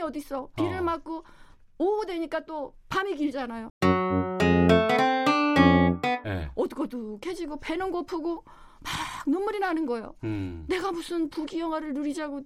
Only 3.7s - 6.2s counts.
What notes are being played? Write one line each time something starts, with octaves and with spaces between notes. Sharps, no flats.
F#2 F#3
F#2
F2 G#3
A3
B3
C4
D4
F2 C#4
B3